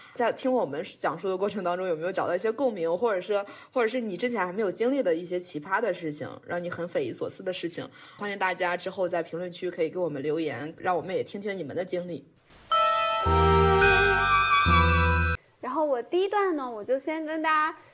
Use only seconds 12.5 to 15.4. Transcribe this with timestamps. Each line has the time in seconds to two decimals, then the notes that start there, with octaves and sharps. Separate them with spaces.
12.72 D#5 E5 A5 E6
13.26 E2 E3 A#3 G4 A#4 G5
13.81 G1 F#6 G6 D#7
14.22 D6
14.66 E2 F3 B4 B5 E6